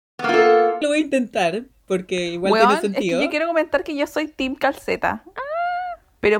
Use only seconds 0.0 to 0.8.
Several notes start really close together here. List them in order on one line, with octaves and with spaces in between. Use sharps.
B3 A#3 F4 A4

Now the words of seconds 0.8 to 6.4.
lo voy a intentar porque igual Weón, tiene es que sentido. yo quiero comentar que yo soy Team Calceta. Pero